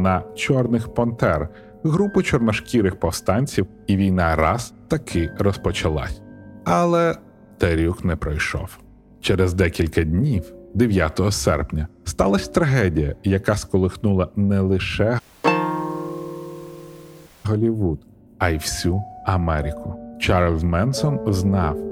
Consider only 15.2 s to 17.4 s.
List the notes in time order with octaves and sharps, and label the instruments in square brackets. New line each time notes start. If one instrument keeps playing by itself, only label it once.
[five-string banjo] D#3 F3 A5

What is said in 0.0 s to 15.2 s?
на чорних пантер, групу чорношкірих повстанців, і війна раз таки розпочалась. Але Терюк не пройшов. Через декілька днів, 9 серпня, сталася трагедія, яка сколихнула не лише